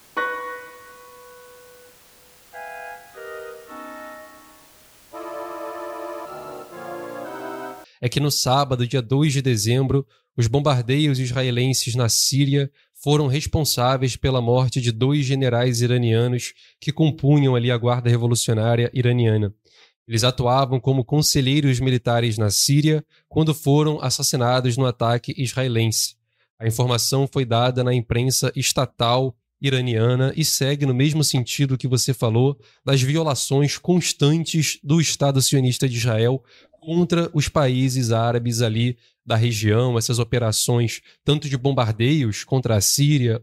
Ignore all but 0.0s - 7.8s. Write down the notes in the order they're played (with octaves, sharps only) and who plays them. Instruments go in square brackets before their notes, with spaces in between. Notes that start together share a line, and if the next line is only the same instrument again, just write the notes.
[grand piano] B4 C#6 F#6 A#6
[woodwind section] B4 E5 F5 G5 G#5
G4 A#4 B4 D#5
B3 C#4 D#4 F#4 A4 D#5
[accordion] E4 F4 A4 D5 D#5
D2 B2 D#3 E6 F6
A#2 D3 F3 F4 C#5 F5
C3 D#4 E4 F#5 E6 G6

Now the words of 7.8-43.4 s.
é que no sábado, dia 2 de dezembro, os bombardeios israelenses na Síria foram responsáveis pela morte de dois generais iranianos que compunham ali a Guarda Revolucionária Iraniana. Eles atuavam como conselheiros militares na Síria quando foram assassinados no ataque israelense. A informação foi dada na imprensa estatal iraniana e segue no mesmo sentido que você falou das violações constantes do Estado sionista de Israel contra os países árabes ali da região, essas operações tanto de bombardeios contra a Síria,